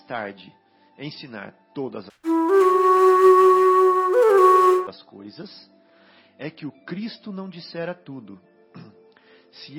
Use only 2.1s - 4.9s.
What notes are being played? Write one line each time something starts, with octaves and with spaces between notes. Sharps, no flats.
E4
G4
F#4
B4
A4
G4
F#4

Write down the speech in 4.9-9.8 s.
as coisas, é que o Cristo não dissera tudo. Se